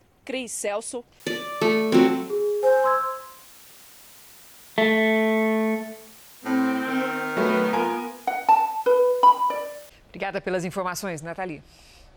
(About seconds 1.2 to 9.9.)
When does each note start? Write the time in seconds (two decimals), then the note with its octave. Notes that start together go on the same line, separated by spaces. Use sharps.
1.27 D5
1.61 A3
1.92 F#3 C4
2.30 G#4
2.63 C5 G#5
2.84 C6 E6 G#6
4.78 A3
6.45 A2 C4
6.87 D#3
7.37 F#3 A3 B3 B4
7.73 F4 A#4 G#5
8.27 F#5
8.49 A5
8.86 B4
9.23 B5
9.50 D5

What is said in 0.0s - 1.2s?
Cris Celso.